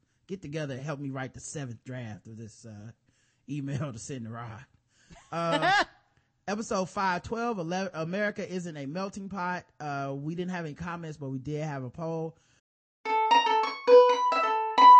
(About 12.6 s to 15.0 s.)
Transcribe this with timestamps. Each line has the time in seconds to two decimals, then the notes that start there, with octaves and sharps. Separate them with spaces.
13.05 A4
13.31 A#5
13.46 A4
13.63 C#6
13.87 B4
14.09 B5
14.32 E5
14.43 A4
14.78 B5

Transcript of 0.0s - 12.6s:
Get together and help me write the seventh draft of this, uh, email to send to Rod. Uh, episode 512, 11, America isn't a melting pot. Uh, we didn't have any comments, but we did have a poll.